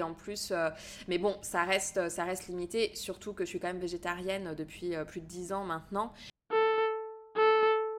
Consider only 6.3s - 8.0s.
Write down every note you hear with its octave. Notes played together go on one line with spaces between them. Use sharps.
A4
A4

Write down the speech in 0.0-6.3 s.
Et en plus, mais bon, ça reste, ça reste limité. Surtout que je suis quand même végétarienne depuis plus de 10 ans maintenant.